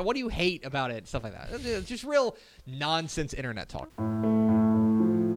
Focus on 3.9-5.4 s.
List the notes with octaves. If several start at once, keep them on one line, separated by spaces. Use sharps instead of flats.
A2
A3
A2
A2
F3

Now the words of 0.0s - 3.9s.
What do you hate about it? Stuff like that. It's just real nonsense internet talk.